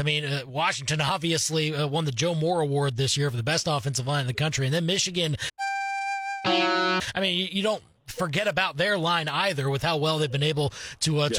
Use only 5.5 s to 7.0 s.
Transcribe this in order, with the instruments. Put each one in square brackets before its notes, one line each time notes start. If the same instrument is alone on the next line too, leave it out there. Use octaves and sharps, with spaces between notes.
[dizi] G5
[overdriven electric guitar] F#3 [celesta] E4 F4 F5